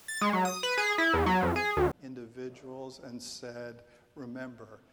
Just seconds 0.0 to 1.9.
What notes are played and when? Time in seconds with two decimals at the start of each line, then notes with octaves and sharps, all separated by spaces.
0.08 A6
0.21 G#3
0.33 F#3
0.45 D#6
0.63 B4
0.78 G#4
0.98 E4
1.14 E2
1.26 F#3
1.43 F2
1.56 G#4
1.77 D2